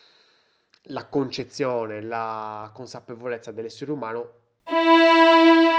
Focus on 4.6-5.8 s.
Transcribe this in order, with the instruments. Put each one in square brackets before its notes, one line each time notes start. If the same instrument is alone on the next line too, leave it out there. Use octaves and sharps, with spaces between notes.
[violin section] E4